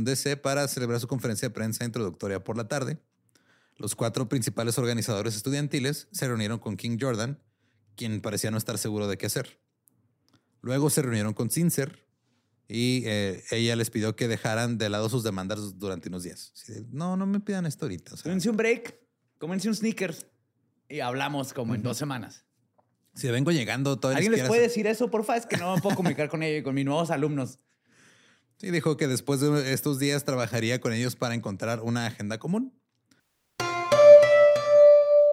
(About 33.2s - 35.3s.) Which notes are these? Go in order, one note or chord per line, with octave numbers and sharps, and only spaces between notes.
F4
D5
E5
D5